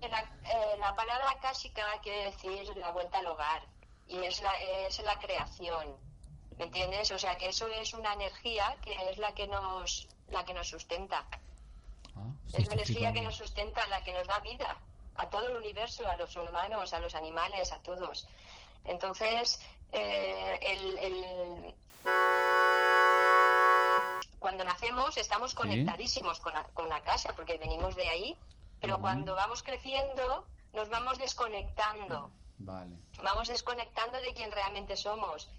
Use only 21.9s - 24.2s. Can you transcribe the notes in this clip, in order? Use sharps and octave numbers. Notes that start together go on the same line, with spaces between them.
F#4 A4 B4 C#5 B5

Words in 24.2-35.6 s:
cuando nacemos estamos Sí. conectadísimos con la, con la casa porque venimos de ahí, pero cuando vamos creciendo nos vamos desconectando Vale. vamos desconectando de quién realmente somos.